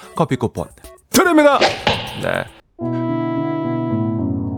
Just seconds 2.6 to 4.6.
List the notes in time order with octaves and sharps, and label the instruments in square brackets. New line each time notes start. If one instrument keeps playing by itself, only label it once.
[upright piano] B2 [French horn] E4
[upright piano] D3
D3
B2
A2
F#2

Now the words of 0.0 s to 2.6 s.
커피 쿠폰 드립니다! 네.